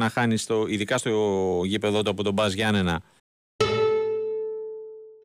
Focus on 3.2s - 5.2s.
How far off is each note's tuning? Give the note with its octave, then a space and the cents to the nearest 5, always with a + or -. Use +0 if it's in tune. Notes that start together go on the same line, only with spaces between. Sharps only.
A4 -10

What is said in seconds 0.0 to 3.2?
να χάνει, στο, ειδικά στο γήπεδο του από τον Μπα Γιάννενα